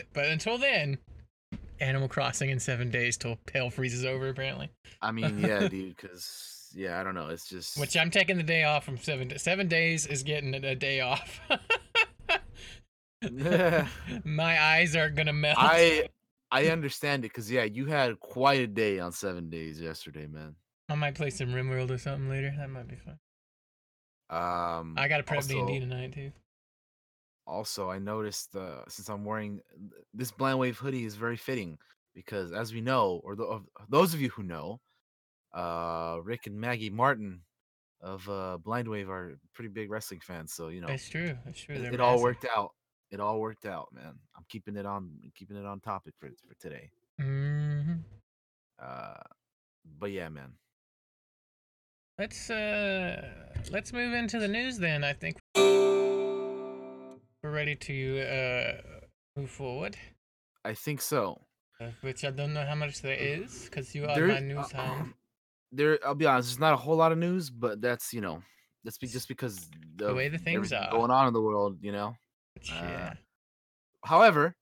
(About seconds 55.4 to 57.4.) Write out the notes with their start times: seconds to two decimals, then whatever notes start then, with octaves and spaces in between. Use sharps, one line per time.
55.55 C3 G3 D4 E4 F#4 G4